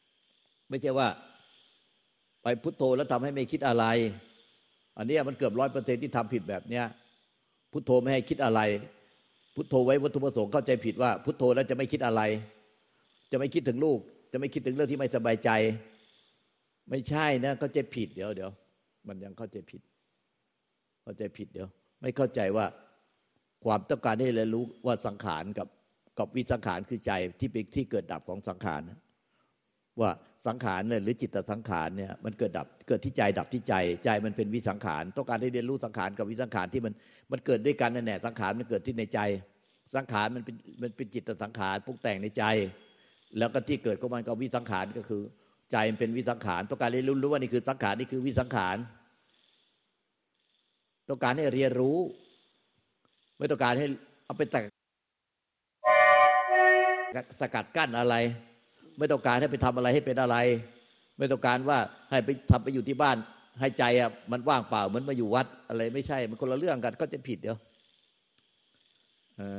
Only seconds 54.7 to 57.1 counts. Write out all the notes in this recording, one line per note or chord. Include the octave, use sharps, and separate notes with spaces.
D5 D#5 F#5 C6
F#4 D#5